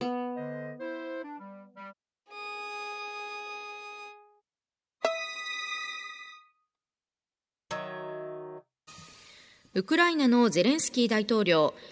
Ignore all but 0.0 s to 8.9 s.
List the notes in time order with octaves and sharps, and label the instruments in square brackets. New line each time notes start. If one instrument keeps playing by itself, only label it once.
[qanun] B3
[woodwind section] D3 C5 D#5
E4 C5
D4
G3
G3
[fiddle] G#4 D#6
[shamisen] E5 [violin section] D#6 B6
[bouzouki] D#3 F#3 E5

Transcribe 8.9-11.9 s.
ウクライナのゼレンスキー大統領